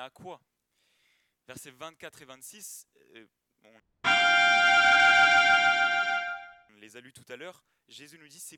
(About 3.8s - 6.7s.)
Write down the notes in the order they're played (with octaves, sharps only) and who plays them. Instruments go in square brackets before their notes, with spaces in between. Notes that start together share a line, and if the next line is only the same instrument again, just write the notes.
[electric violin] F5 G5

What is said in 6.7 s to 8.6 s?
les a lus tout à l'heure, Jésus nous dit, c'est